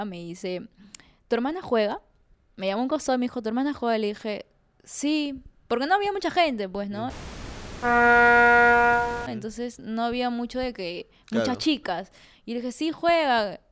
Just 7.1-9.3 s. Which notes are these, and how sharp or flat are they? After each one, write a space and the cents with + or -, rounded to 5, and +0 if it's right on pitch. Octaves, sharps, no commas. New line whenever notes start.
A#3 +40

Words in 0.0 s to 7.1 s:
me dice, ¿tu hermana juega? Me llamó un costado y me dijo, ¿tu hermana juega? Le dije, sí, porque no había mucha gente, pues, ¿no?